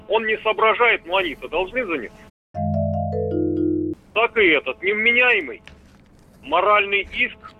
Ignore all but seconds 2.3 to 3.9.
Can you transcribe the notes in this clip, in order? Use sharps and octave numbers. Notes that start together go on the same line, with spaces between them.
F#2 D#3 G#3 D#5 F5
D5 E5
D#5 F5
A4 B4
D#4 F4
D#4 F4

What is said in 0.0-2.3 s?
Он не соображает, но они-то должны за них.